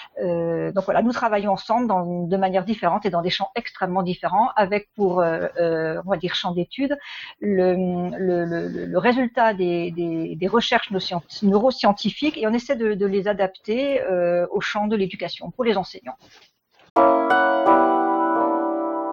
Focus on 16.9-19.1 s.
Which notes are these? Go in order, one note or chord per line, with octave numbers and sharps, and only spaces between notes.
A#3 C#4 E4
F#5
G3 B3 E4
A#3 D4